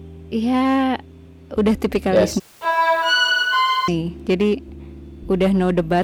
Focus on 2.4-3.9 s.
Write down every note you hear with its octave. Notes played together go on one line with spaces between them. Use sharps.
E4
F#6
C6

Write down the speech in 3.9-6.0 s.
nih. Jadi udah no debat.